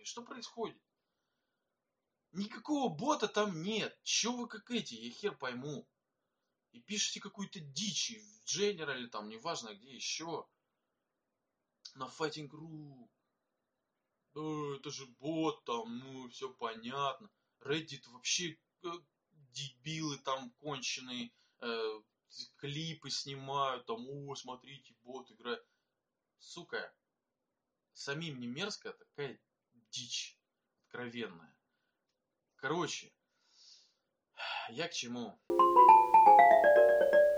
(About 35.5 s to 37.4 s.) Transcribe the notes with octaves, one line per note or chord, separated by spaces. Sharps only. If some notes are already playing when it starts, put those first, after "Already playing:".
Already playing: C#4 F4 G#4 C5
C6
F#4 B4 B5
A5
A5
D#4 G#4 C5 G#5
F5
E5
D5
F#4 A#4 C#5 D5
D5
C#5
D5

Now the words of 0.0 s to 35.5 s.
Что происходит? Никакого бота там нет. Че вы как эти? Я хер пойму. И пишите какую-то дичь в General там, неважно где еще. На Fighting.ru. Да, это же бот там, ну, все понятно. Reddit вообще э, дебилы там конченые. Э, клипы снимают, там, о, смотрите, бот играет. Сука, самим не мерзко, такая дичь откровенная. Короче, я к чему?